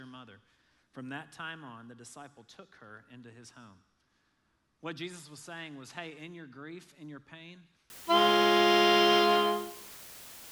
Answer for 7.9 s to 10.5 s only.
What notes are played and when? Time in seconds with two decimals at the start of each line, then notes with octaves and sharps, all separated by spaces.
8.10 G#3 F4 C6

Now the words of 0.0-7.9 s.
your mother. From that time on, the disciple took her into his home. What Jesus was saying was, Hey, in your grief, in your pain,